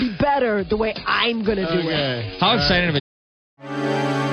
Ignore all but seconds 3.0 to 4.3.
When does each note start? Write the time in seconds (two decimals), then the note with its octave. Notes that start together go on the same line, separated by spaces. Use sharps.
3.57 C#3 A3 C#4 D4 G4 G6